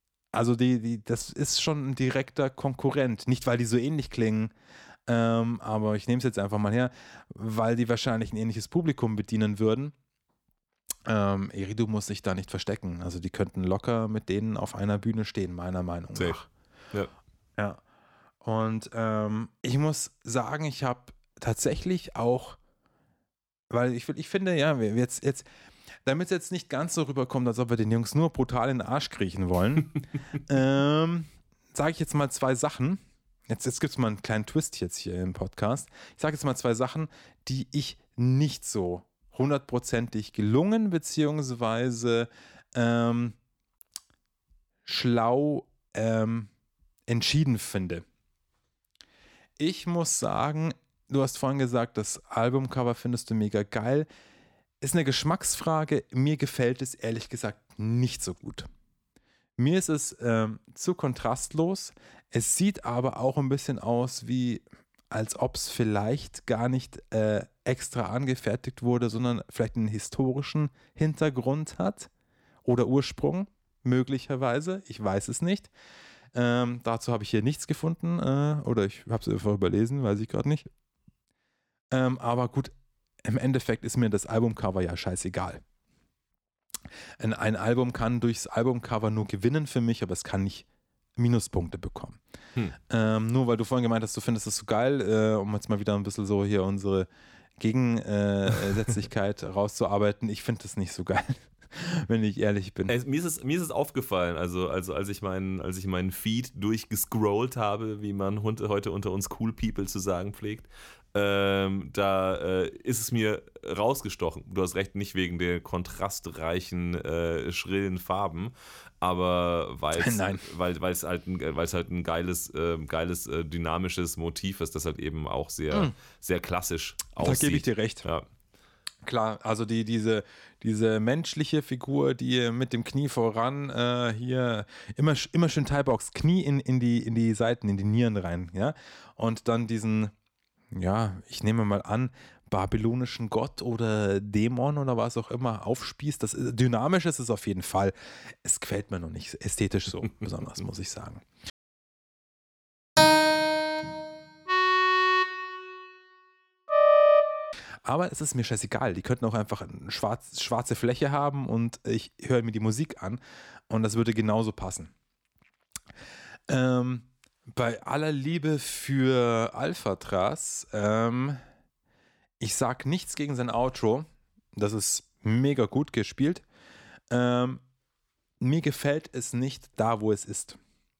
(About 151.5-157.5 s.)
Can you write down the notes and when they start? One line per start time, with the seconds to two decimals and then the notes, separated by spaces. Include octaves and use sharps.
152.97 D#4
154.48 F#4
156.70 D5 D#5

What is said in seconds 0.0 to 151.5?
also die, die, das ist schon ein direkter Konkurrent. Nicht, weil die so ähnlich klingen, ähm, aber ich nehme es jetzt einfach mal her, weil die wahrscheinlich ein ähnliches Publikum bedienen würden. Ähm, Eridu muss sich da nicht verstecken. Also die könnten locker mit denen auf einer Bühne stehen, meiner Meinung Safe. nach. Ja. ja. Und ähm, ich muss sagen, ich habe tatsächlich auch, weil ich, ich finde, ja, jetzt, jetzt, damit es jetzt nicht ganz so rüberkommt, als ob wir den Jungs nur brutal in den Arsch kriechen wollen, ähm, sage ich jetzt mal zwei Sachen. Jetzt, jetzt gibt es mal einen kleinen Twist jetzt hier im Podcast. Ich sage jetzt mal zwei Sachen, die ich nicht so hundertprozentig gelungen, beziehungsweise ähm, schlau ähm, entschieden finde. Ich muss sagen, du hast vorhin gesagt, das Albumcover findest du mega geil. Ist eine Geschmacksfrage. Mir gefällt es ehrlich gesagt nicht so gut. Mir ist es ähm, zu kontrastlos. Es sieht aber auch ein bisschen aus wie, als ob es vielleicht gar nicht äh, extra angefertigt wurde, sondern vielleicht einen historischen Hintergrund hat oder Ursprung, möglicherweise. Ich weiß es nicht. Ähm, dazu habe ich hier nichts gefunden äh, oder ich habe es einfach überlesen, weiß ich gerade nicht. Ähm, aber gut, im Endeffekt ist mir das Albumcover ja scheißegal. Ein, ein Album kann durchs Albumcover nur gewinnen für mich, aber es kann nicht Minuspunkte bekommen. Hm. Ähm, nur weil du vorhin gemeint hast, du findest das so geil, äh, um jetzt mal wieder ein bisschen so hier unsere Gegensätzlichkeit rauszuarbeiten. Ich finde das nicht so geil. wenn ich ehrlich bin. Ey, mir, ist es, mir ist es aufgefallen, also, also als, ich meinen, als ich meinen Feed durchgescrollt habe, wie man heute unter uns Cool People zu sagen pflegt, ähm, da äh, ist es mir rausgestochen. Du hast recht, nicht wegen der kontrastreichen, äh, schrillen Farben, aber weil's, weil es halt ein, weil's halt ein geiles, äh, geiles dynamisches Motiv ist, das halt eben auch sehr, mm. sehr klassisch aussieht. Da gebe ich dir recht. Ja. Klar, also die, diese, diese menschliche Figur, die mit dem Knie voran äh, hier immer, immer schön Teilbox, Knie in, in, die, in die Seiten, in die Nieren rein, ja. Und dann diesen, ja, ich nehme mal an, babylonischen Gott oder Dämon oder was auch immer aufspießt. Das ist, dynamisch ist es auf jeden Fall. Es gefällt mir noch nicht ästhetisch so besonders, muss ich sagen.